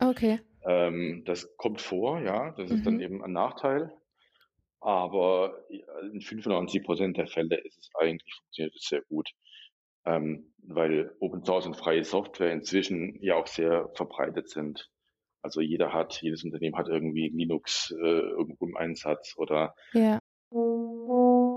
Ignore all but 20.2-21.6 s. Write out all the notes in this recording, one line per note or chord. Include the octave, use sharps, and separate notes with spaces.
A#3
B3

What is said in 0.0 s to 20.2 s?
Okay. Ähm, das kommt vor, ja, das ist mhm. dann eben ein Nachteil. Aber in 95 Prozent der Fälle ist es eigentlich, funktioniert es sehr gut ähm, weil Open Source und freie Software inzwischen ja auch sehr verbreitet sind. Also jeder hat, jedes Unternehmen hat irgendwie Linux äh, irgendwo im Einsatz oder ja.